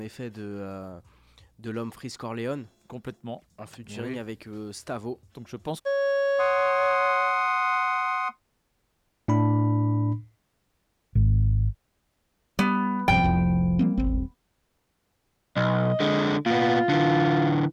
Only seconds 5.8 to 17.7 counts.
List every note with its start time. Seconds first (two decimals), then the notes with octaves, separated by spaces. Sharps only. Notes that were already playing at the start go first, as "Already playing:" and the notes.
5.86 C#5
6.39 F#5 C6 D#6
9.28 A2 D4 B5
11.15 G#1
12.59 G3 B3
13.08 D1 G2 C3 F3 G5
13.23 F1 C2 F2
13.79 G3 A#3 C4
13.98 D#1 G#1 C4
15.57 B1 D#5
16.00 D3 G#3
16.46 A#2 B3 F4
16.89 D3 E3